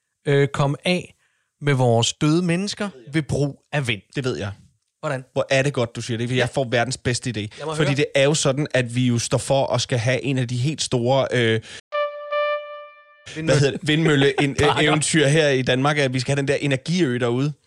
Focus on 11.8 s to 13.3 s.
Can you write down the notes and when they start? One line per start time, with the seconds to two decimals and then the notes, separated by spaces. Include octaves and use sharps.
11.93 D5
12.31 D5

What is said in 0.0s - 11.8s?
øh, komme af med vores døde mennesker ved brug af vind? Det ved jeg. Hvordan? Hvor er det godt, du siger det, for jeg får verdens bedste idé. Fordi høre. det er jo sådan, at vi jo står for at skal have en af de helt store øh,